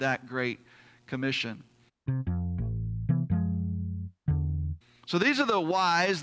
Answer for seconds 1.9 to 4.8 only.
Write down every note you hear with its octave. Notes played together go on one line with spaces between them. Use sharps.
C3
F2
A1
C3 E3 B3
F#2 F3 G#3
E2 D3